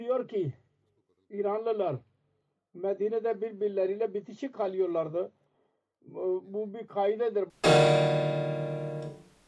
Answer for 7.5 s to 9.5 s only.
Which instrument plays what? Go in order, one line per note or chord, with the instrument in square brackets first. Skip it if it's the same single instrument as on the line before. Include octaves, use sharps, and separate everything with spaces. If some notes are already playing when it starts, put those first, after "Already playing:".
[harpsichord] A#2 D3 D#3 F#3 G3 A#3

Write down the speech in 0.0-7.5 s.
diyor ki İranlılar Medine'de birbirleriyle bitişik kalıyorlardı. Bu bir kaidedir.